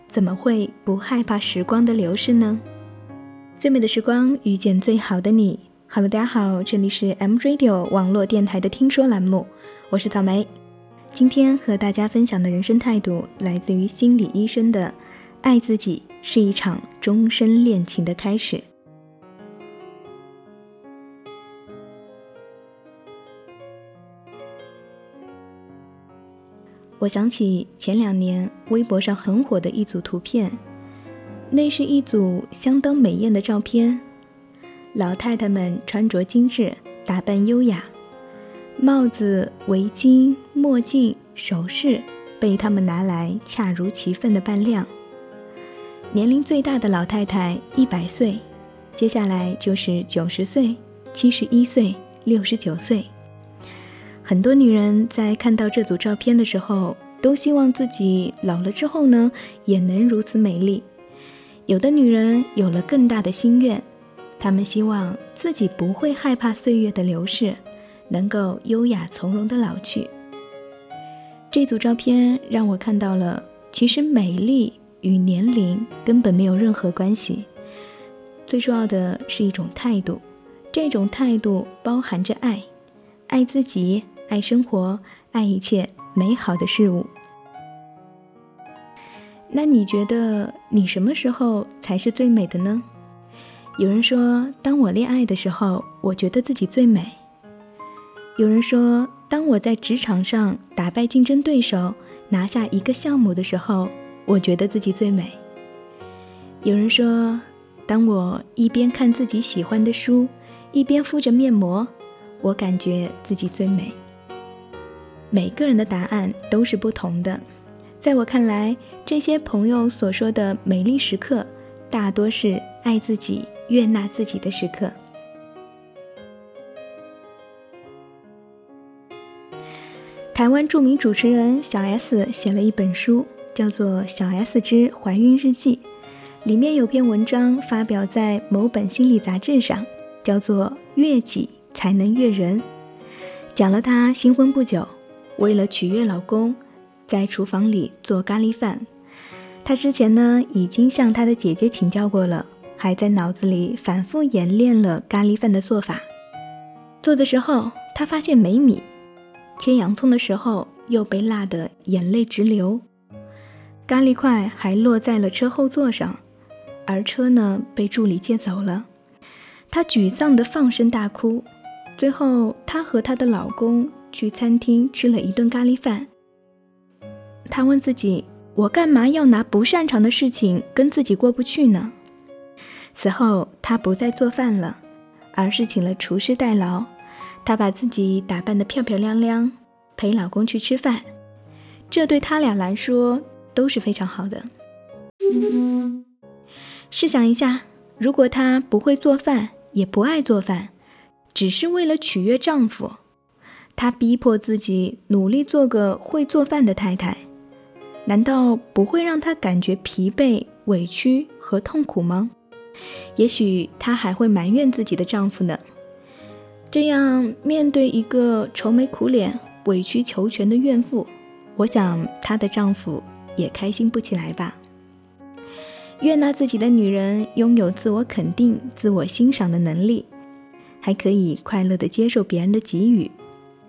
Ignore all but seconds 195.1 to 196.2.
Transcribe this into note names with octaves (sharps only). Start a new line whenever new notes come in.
G4
B3
G#4
B3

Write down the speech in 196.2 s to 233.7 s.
试想一下，如果她不会做饭，也不爱做饭，只是为了取悦丈夫。她逼迫自己努力做个会做饭的太太，难道不会让她感觉疲惫、委屈和痛苦吗？也许她还会埋怨自己的丈夫呢。这样面对一个愁眉苦脸、委曲求全的怨妇，我想她的丈夫也开心不起来吧。悦纳自己的女人拥有自我肯定、自我欣赏的能力，还可以快乐地接受别人的给予。